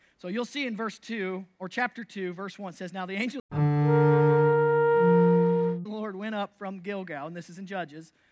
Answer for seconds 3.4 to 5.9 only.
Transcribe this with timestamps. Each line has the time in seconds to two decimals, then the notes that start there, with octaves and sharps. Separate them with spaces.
3.53 D3
3.84 A#4
4.95 F3